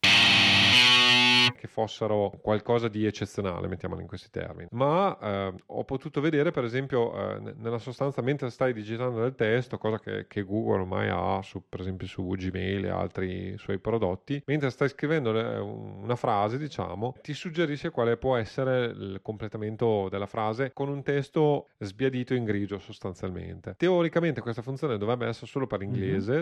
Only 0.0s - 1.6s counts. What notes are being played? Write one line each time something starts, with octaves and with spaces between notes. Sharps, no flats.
G2 A#2
B2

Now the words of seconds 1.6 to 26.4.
che fossero qualcosa di eccezionale, mettiamolo in questi termini, ma eh, ho potuto vedere per esempio eh, nella sostanza mentre stai digitando del testo, cosa che che, che, Google ormai ha su, per esempio su Gmail e altri suoi prodotti, mentre stai scrivendo una frase, diciamo, ti suggerisce quale può essere il completamento della frase con un testo sbiadito in grigio sostanzialmente. Teoricamente questa funzione dovrebbe essere solo per l'inglese, mm-hmm.